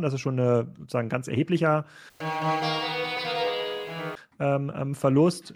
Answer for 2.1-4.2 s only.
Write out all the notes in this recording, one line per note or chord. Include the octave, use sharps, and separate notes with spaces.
D#3
D#3
A#3
B3
B3
B3
A#3
A#3
G#3
E3
D#3